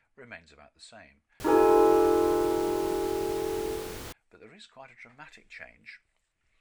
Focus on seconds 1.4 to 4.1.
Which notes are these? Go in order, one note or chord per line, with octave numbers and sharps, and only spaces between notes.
D#4 F4 G4 A4 B4 G#5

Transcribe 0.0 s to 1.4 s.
remains about the same.